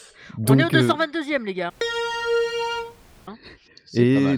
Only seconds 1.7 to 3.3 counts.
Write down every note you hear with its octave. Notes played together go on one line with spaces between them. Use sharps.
A#4